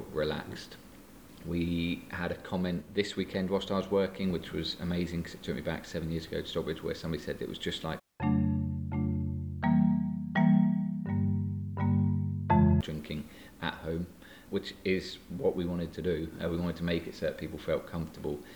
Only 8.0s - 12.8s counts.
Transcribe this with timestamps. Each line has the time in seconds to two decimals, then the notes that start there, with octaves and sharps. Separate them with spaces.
8.20 F2 C#3 F#3 A3 D4
8.92 F2 C#3 F#3 A3 D4
9.63 E3 G3 A#3
10.35 E3 G3 A#3
11.06 G2 D3 G3 A#3
11.78 G2 D3 G3 A#3
12.50 F2 C#3 E3 G#3